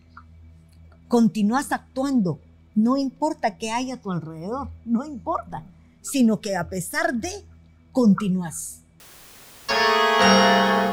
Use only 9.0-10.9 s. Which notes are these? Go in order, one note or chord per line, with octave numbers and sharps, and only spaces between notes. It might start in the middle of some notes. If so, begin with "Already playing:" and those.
A3 A#3 G#4 C#5
C2 A#2 A#5